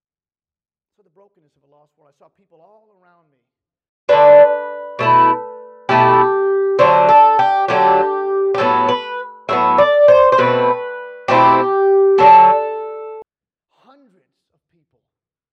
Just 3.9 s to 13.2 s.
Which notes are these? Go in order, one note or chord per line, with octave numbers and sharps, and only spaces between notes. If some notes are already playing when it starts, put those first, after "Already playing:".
D3 A3 D4 B4
B2 A3 E4
B2 A3 E4 G4
D3 F#3 A3 C5
A4
G4
D3 F#3 A3 G4
G4
A2 F#3 B3 A4
B4
A2 F#3 B3 E5
D5
C5
C5
B2 A3 C4 B4
B2 A3 C4 E4 G4
D3 F#3 B3 A4